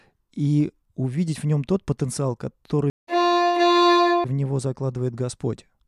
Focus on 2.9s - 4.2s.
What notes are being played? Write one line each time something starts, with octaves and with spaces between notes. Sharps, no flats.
F4
F4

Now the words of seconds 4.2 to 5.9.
в него закладывает Господь,